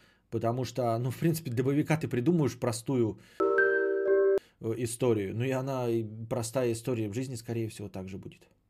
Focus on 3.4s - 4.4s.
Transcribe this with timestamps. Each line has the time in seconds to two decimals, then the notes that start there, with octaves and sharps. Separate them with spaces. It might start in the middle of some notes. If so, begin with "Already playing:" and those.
Already playing: E4 G4 A#4 D5 E6
3.58 G6
4.06 G4 D5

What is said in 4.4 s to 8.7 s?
э, историю. Ну и она, простая история в жизни, скорее всего, так же будет.